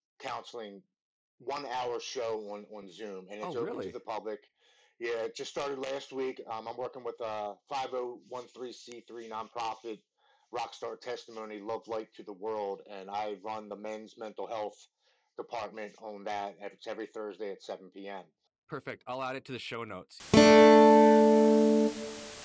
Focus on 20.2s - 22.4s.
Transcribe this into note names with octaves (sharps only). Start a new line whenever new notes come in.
A3 D4